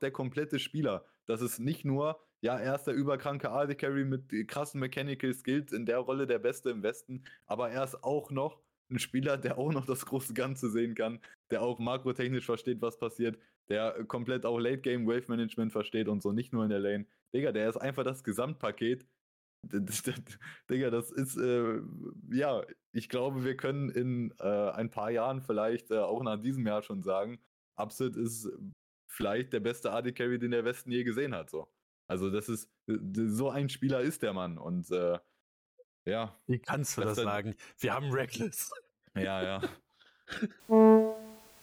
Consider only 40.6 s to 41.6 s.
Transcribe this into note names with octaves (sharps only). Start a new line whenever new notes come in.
A3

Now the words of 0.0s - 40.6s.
der komplette Spieler. Das ist nicht nur, ja, er ist der überkranke AD Carry mit krassen Mechanical Skills, in der Rolle der Beste im Westen, aber er ist auch noch ein Spieler, der auch noch das große Ganze sehen kann, der auch makrotechnisch versteht, was passiert, der komplett auch Late Game Wave Management versteht und so, nicht nur in der Lane. Digga, der ist einfach das Gesamtpaket Digga, das ist, äh, ja, ich glaube, wir können in äh, ein paar Jahren vielleicht äh, auch nach diesem Jahr schon sagen, Upset ist vielleicht der beste AD Carry, den der Westen je gesehen hat. So. Also, das ist, so ein Spieler ist der Mann und äh, ja. Wie kannst du das, das sagen? Wir haben Reckless. Ja, ja.